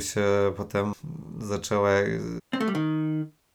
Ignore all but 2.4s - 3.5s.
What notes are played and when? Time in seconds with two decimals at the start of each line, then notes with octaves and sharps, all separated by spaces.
2.53 C4
2.60 A3
2.68 G3
2.75 D#3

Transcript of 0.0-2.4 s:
się potem zaczęły,